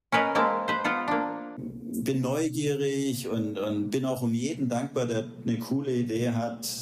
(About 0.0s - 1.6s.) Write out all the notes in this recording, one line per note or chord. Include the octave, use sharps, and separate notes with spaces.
C#4 A#4 B4 D#5
G#3 A#3 C4 A5
B4 C5
B3 F4 C5 F#5
A#3 D4